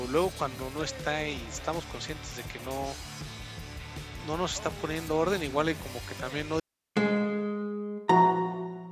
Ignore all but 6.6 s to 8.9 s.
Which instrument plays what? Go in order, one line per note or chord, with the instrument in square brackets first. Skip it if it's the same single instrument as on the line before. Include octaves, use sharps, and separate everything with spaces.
[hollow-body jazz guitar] G#3
[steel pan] F3 E4 F#4 [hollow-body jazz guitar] A#5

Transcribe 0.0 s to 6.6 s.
luego cuando no está y estamos conscientes de que no, no nos está poniendo orden, igual y como que también no